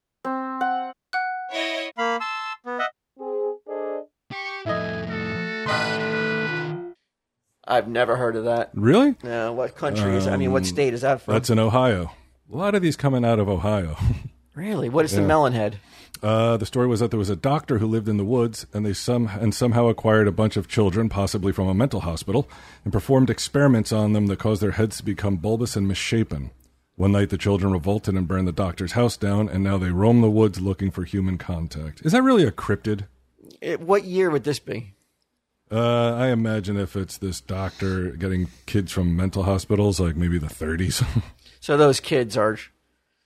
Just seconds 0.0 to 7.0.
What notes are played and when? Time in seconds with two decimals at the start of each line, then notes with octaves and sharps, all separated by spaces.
0.24 C4
0.61 F#5
1.13 F#5 F#6
1.53 E4 C#5 D#5
1.98 A#3 F5 B5
2.20 A5 C6 E6
2.66 B3
2.79 D#5 E5 F#5
3.19 C4 G#4
3.68 D4 G#4 A4 C5 D5 D#5
4.32 G4 C#6
4.66 F2 A2 E4 A4 B4 D#5 G#5
5.08 A3 F#4 A4
5.66 A1 D#3 A4 B4 D#5 C6
5.98 B4
6.49 F4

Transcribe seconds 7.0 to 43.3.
I've never heard of that. Really? No, what country is? I mean, what state is that from? That's in Ohio. A lot of these coming out of Ohio. really? What is the melon head? Uh, the story was that there was a doctor who lived in the woods, and they some and somehow acquired a bunch of children, possibly from a mental hospital, and performed experiments on them that caused their heads to become bulbous and misshapen. One night, the children revolted and burned the doctor's house down, and now they roam the woods looking for human contact. Is that really a cryptid? It, what year would this be? Uh, I imagine if it's this doctor getting kids from mental hospitals, like maybe the 30s. So those kids are